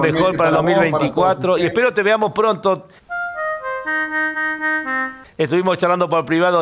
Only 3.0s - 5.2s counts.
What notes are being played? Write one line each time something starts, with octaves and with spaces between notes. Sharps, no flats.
F5
D#5
C5
D#4
D#4
D#4
D#4
C4